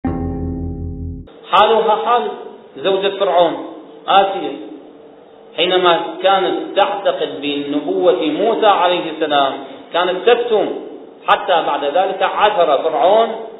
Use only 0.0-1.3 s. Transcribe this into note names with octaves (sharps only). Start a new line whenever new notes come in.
F1 E2 C4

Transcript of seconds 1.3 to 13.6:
حالها حال زوجة فرعون آسيا. حينما كانت تعتقد بنبوة موسى عليه السلام كانت تكتم حتى بعد ذلك عثر فرعون